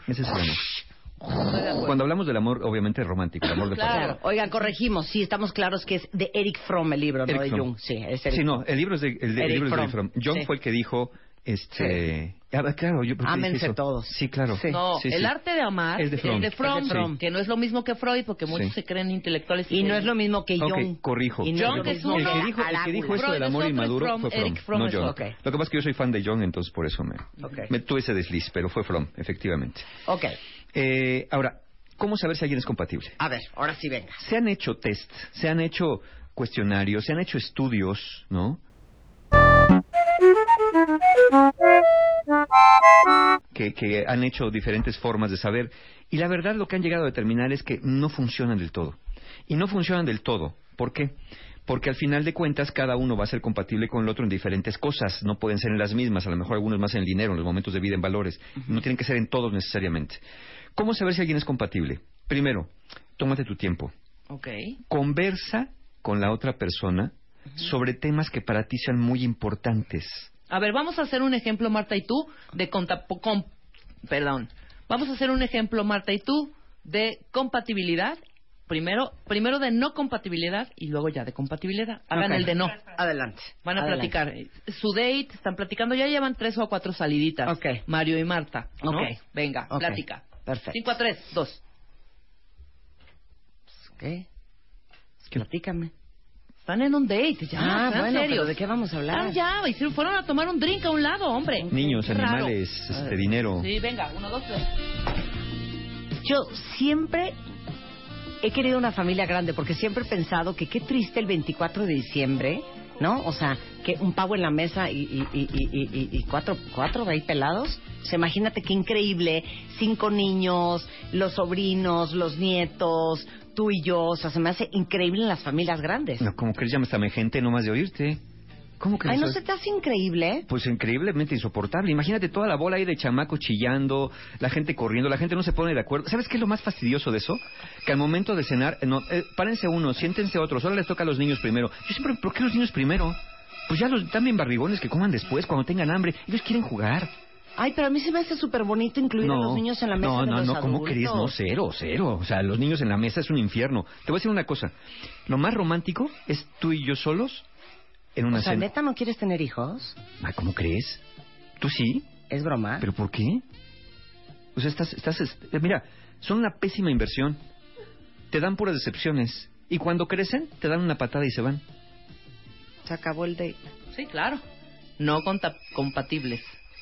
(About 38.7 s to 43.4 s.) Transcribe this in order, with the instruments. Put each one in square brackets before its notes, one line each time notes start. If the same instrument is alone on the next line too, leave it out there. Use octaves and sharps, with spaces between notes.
[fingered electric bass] E1 [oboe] D5
[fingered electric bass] F#3 C#4
[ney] F5
F5
F#4
A4
A#5
A4
E4
D#4
F#5
B4
C#4
[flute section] F4 C#5 E5 F5
E5
D4 D5
G5 A5 C6 E6
E5 G#5 C6
D4 F#4 E6